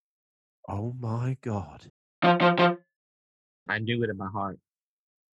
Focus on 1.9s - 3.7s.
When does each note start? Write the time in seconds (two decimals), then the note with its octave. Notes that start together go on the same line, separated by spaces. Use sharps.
2.24 F3
2.41 F3
2.59 F3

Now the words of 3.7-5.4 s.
I knew it in my heart.